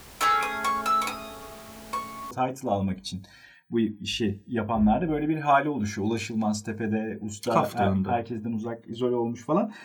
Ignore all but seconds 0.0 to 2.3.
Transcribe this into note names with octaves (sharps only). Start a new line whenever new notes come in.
A3 C#4 G#4 E6
D#6
C#6
E6
C#6
D#6
C#6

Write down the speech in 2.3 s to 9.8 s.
title almak için bu işi yapanlarda böyle bir hali oluşuyor. Ulaşılmaz tepede, usta her, herkesten uzak, izole olmuş falan.